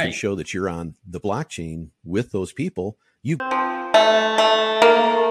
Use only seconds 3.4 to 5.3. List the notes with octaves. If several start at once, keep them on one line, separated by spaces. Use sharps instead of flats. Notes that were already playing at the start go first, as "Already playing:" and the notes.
Already playing: C4
F3
A3
A3
A#3